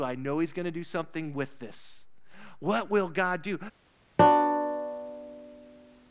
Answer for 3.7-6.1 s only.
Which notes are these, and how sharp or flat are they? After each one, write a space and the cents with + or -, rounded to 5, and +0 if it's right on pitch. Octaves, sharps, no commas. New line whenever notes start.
B3 +0 D4 +10 F#4 +0